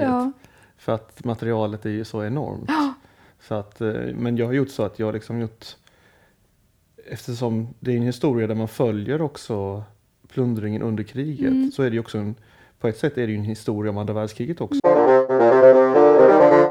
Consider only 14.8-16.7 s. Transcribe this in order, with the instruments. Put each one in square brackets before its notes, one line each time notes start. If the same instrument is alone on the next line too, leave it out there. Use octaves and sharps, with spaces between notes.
[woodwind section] D3 F3
A#2 D3
C3
C3
A#2
C3
C3
C3
A#2 D3
C3 D#3
D#3 G3
D3 F3
D3 F3